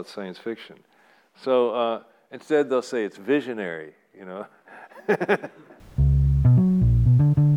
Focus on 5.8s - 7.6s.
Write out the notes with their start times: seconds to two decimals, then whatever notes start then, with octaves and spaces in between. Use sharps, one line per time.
5.98 C#2
6.45 B2
6.57 F#3
6.81 A#1
7.06 B2
7.19 D3
7.37 D3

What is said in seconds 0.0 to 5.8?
it science fiction. So uh, instead, they'll say it's visionary, you know,